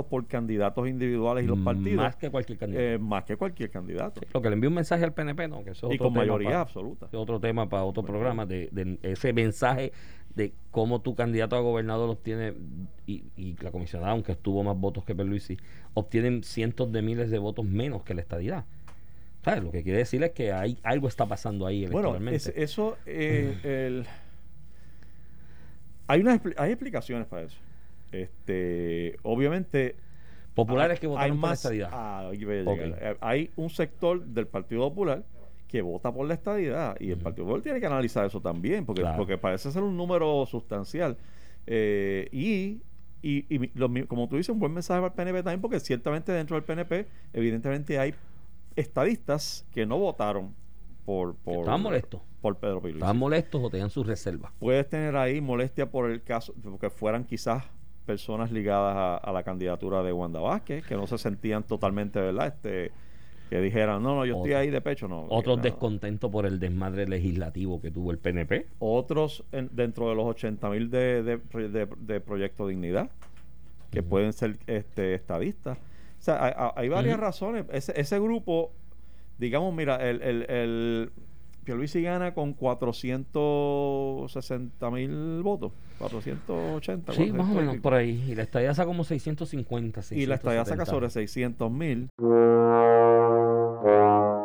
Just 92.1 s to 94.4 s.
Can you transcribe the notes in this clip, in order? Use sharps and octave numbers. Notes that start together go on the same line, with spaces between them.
A#2
G#2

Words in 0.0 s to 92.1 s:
por candidatos individuales y los partidos, Más que cualquier candidato. eh, más que cualquier candidato. Lo que le envió un mensaje al PNP, ¿no? Que eso es y otro con tema mayoría para- absoluta. es otro tema para otro Bueno. programa, de, de ese mensaje de cómo tu candidato a gobernador obtiene, y, y la comisionada, aunque tuvo más votos que Perluisi, obtienen cientos de miles de votos menos que la estadidad. ¿Sabes? Lo que quiere decir es que hay algo está pasando ahí Bueno, es- eso, eh, el- hay, una, expli- hay explicaciones para eso. Este, obviamente, Populares hay- que hay votaron por la más- estadidad. ah. Eh, Hay un sector del Partido Popular que vota por la estadidad y el. Partido Popular tiene que analizar eso también, porque, Claro. porque parece ser un número sustancial. Eh, y y, y como tú dices, un buen mensaje para el PNP también, porque ciertamente dentro del PNP, evidentemente hay estadistas que no votaron por, por, Estaban molestos. por Pedro Pierluisi. Estaban molestos o tenían sus reservas. Puedes tener ahí molestia por el caso, porque fueran quizás personas ligadas a, a la candidatura de Wanda Vázquez, que no se sentían totalmente, ¿verdad? Este, que dijeran, no, no, yo estoy ahí de pecho, no. Otros no. descontentos por el desmadre legislativo que tuvo el PNP. Otros en- dentro de los 80 mil de, de, de- de Proyecto Dignidad, que pueden ser este, estadistas. O sea, hay, hay- varias razones. Ese, ese grupo, digamos, mira, el, el, el Pierluisi gana con 460 mil votos, 480. Sí, más o 400 y menos por ahí. Y la estadía saca como 650. Y la estadía saca 670. sobre 600 mil.